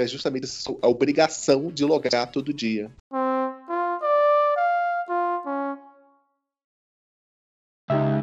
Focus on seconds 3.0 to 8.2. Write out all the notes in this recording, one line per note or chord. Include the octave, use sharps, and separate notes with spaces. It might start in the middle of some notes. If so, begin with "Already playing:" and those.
C4
F4
D5
F5
F4
C#4
C#2 D#4 G4 E5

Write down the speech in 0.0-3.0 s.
é justamente a obrigação de logar todo dia.